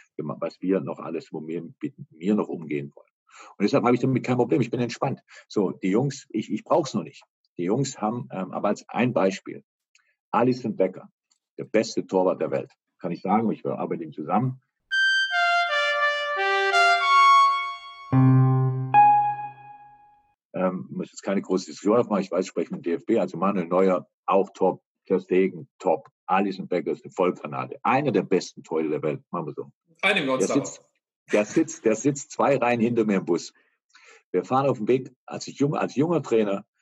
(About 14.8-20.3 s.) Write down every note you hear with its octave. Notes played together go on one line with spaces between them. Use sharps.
G6
F5
D5
D5
G4
F5
C#6
C3
G#5